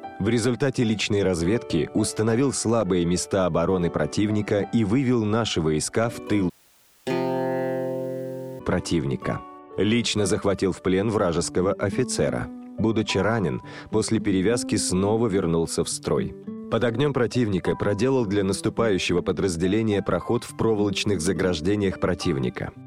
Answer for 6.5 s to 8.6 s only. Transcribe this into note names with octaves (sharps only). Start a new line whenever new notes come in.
C3 F3